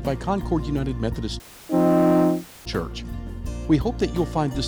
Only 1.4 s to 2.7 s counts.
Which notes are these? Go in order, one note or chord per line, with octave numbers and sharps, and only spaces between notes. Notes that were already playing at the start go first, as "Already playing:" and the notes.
F3 C4 D#4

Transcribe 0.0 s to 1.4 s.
by Concord United Methodist